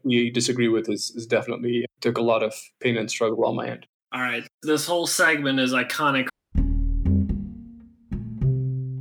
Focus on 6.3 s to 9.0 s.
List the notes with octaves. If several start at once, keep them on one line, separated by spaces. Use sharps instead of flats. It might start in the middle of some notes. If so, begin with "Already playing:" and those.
D#1 C#4
F2 G3
A#3
A#2 A3
C3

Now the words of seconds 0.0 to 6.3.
we disagree with is, is definitely took a lot of pain and struggle on my end. All right. This whole segment is iconic